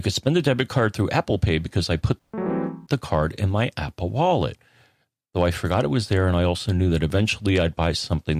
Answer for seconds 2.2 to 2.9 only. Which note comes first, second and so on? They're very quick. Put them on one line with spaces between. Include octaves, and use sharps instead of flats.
A3 F#3 G3 E3 C4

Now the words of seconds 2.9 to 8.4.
the card in my Apple Wallet. Though I forgot it was there, and I also knew that eventually I'd buy something